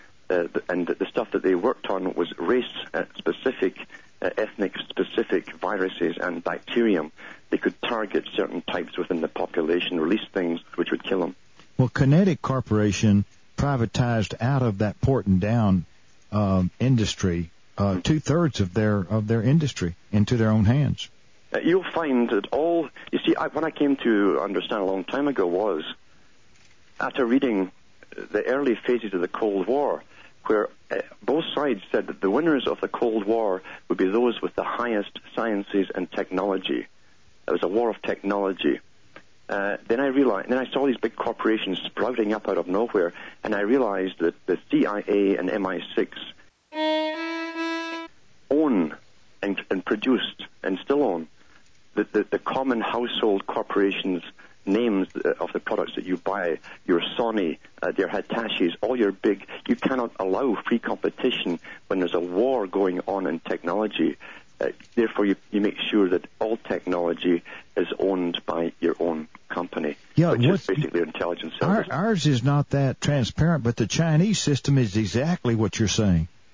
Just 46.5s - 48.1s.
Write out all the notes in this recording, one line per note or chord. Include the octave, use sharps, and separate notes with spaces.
D#4
E4
E4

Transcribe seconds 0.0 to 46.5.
Uh, and the stuff that they worked on was race-specific, uh, ethnic-specific viruses and bacterium. They could target certain types within the population, release things which would kill them. Well, QinetiQ Corporation privatized out of that Porton Down um, industry uh, two thirds of their of their industry into their own hands uh, you'll find that all, you see, I, what I came to understand a long time ago was, after reading the early phases of the Cold War, where uh, both sides said that the winners of the Cold War would be those with the highest sciences and technology. It was a war of technology. Uh, then I realized, then I saw these big corporations sprouting up out of nowhere, and I realized that the CIA and MI6